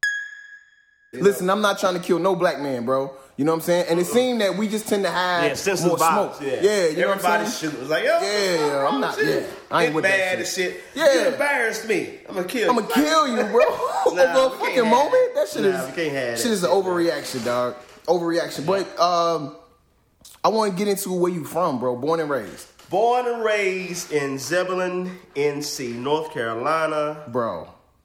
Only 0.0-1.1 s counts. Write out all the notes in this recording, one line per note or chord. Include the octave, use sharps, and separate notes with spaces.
G#6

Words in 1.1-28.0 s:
you know? Listen, I'm not trying to kill no black man, bro. You know what I'm saying? And it seemed that we just tend to have yeah, more smoke. Yeah, Yeah, you I'm saying? It's like, yo, Yeah, I'm not- you? yeah, I ain't Get with that mad shit. and shit. Yeah. you embarrassed me. I'm gonna kill I'm you. gonna kill you, bro. Nah, Over a fucking moment. that. That shit Nah, is can't have shit that is an overreaction, dog. Overreaction. But um, I want to get into where you from, bro. Born and raised, Born and raised in Zebulon, NC, North Carolina. bro.